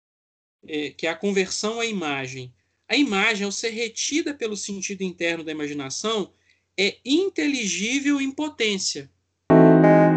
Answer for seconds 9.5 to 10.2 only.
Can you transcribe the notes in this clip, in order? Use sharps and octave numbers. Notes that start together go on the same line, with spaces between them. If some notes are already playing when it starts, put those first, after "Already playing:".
Already playing: E3 A3 C4 D#4 F#4
G#3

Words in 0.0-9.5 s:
é, que é a conversão à imagem. A imagem, ao ser retida pelo sentido interno da imaginação, é inteligível em potência.